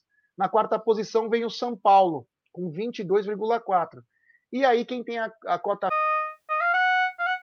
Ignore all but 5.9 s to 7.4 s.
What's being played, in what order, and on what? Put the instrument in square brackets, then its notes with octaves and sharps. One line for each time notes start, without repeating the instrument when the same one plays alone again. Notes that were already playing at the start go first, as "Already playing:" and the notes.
Already playing: [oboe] D#5
D#5
F5
F#5
F5
F#5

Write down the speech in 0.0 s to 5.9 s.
na quarta posição vem o São Paulo, com 22,4. E aí, quem tem a, a cota